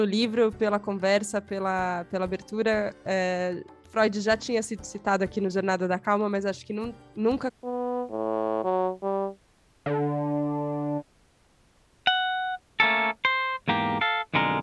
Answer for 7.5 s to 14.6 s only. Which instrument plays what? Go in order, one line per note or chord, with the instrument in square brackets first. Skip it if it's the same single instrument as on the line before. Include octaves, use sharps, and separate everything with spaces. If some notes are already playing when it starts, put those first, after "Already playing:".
[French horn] B3
A2
F#3
G3
[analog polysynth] D3
[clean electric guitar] F#5
A3 A#3 C#4 A4
C5
E2 G#2 A#3 G4
A4 F5
B1 F2 D3 G#3 A#4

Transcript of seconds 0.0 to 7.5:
livro, pela conversa, pela, pela abertura. É, Freud já tinha sido citado aqui no Jornada da Calma, mas acho que nunca